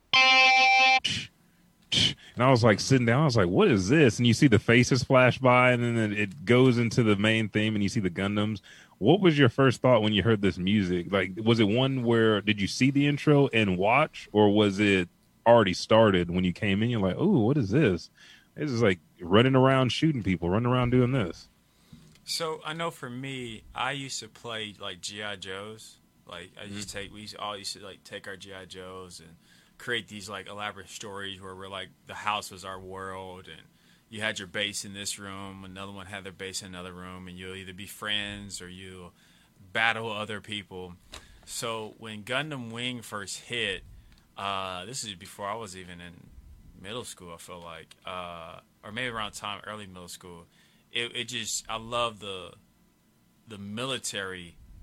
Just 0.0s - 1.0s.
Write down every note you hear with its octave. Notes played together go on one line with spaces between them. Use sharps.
G5 C6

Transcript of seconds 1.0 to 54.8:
Tsh, tsh. And I was like sitting down. I was like, "What is this?" And you see the faces flash by, and then it goes into the main theme, and you see the Gundams. What was your first thought when you heard this music? Like, was it one where did you see the intro and watch, or was it already started when you came in? You're like, "Oh, what is this?" This is like running around shooting people, running around doing this. So I know for me, I used to play like GI Joes. Like I used to take, we used to, all used to like take our GI Joes and create these like elaborate stories where we're like the house was our world and you had your base in this room, another one had their base in another room, and you'll either be friends or you battle other people. So when Gundam Wing first hit, uh, this is before I was even in middle school. I feel like, uh, or maybe around time early middle school. It, it just I love the the military